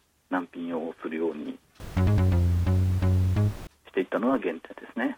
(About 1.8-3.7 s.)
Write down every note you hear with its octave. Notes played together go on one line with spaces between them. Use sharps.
F#2
G#2
F#2
F2
F#2
F#2
G#2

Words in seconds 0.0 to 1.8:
難品をするように